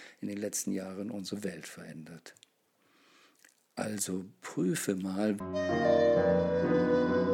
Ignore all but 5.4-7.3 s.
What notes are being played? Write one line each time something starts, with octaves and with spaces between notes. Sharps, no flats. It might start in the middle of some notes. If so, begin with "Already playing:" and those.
Already playing: F#2
D#5
D#3 A#3 F4
D5
F2 B4
D3 F3 B3 D#4
F#2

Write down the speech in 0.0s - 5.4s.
in den letzten Jahren unsere Welt verändert? Also prüfe mal,